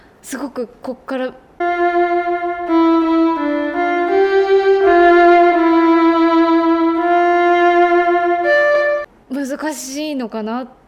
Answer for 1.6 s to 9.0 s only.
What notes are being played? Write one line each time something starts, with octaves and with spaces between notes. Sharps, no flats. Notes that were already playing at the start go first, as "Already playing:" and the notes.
Already playing: F4
E4
E4
D4
F4
G4
F4
E4
F4
D5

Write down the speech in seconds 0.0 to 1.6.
すごくこっから